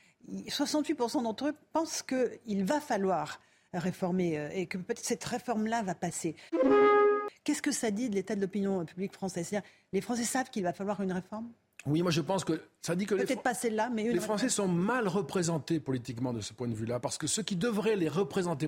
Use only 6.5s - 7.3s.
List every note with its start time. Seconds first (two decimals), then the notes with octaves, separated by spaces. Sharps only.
6.52 E4
6.58 C5
6.63 C#4
6.69 G#4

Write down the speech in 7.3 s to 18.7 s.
Qu'est-ce que ça dit de l'état de l'opinion publique française? Les Français savent qu'il va falloir une réforme? Oui, moi je pense que ça dit que les, pas celle-là, mais les Français sont mal représentés politiquement de ce point de vue-là, parce que ce qui devrait les représenter